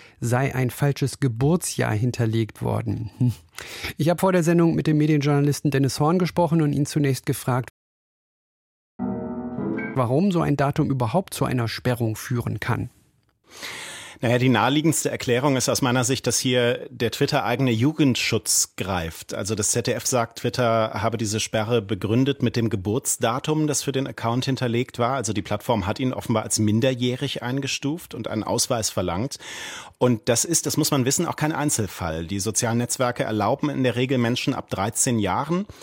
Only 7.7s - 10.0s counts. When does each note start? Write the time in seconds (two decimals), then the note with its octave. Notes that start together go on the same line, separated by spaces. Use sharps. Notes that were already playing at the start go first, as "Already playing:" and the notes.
8.99 B1 E2 A#3
9.58 C#3 A3 C4 E4
9.77 G6 C#7